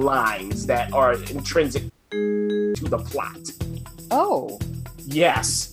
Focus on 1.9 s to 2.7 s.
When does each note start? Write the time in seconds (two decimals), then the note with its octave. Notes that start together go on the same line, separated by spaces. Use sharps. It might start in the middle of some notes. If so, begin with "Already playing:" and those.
2.12 G#3 D#4 G#4
2.50 G#4